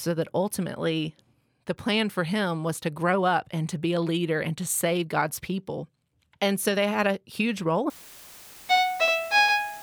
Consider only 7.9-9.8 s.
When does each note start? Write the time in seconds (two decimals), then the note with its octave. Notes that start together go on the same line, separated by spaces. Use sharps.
8.69 F#5
9.00 E5
9.32 G#5